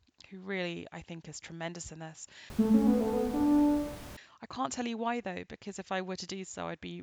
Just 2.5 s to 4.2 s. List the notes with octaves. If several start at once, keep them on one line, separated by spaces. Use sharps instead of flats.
A3
C#4
B3
A3
B3
D4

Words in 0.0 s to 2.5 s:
who really I think is tremendous in this.